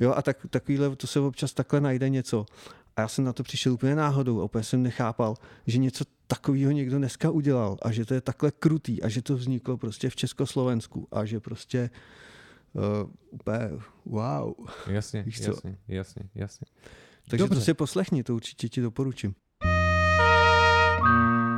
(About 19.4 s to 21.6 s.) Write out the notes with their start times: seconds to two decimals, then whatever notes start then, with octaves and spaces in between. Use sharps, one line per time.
19.64 F2 D#5
20.20 A#4
21.01 A#2 C#6 D#6 G6